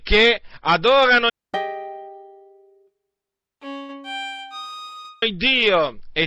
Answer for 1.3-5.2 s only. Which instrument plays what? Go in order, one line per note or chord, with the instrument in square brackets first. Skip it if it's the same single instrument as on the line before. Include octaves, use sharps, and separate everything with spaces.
[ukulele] G4 G#4 D#5 G5
[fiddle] C#4
G5
D#6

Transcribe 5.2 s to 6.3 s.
il Dio e